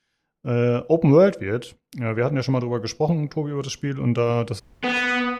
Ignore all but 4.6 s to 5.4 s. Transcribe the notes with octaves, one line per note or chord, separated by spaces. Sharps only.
B3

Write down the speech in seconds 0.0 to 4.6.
äh, Open World wird. Ja, wir hatten ja schon mal drüber gesprochen, Tobi, über das Spiel und da, dass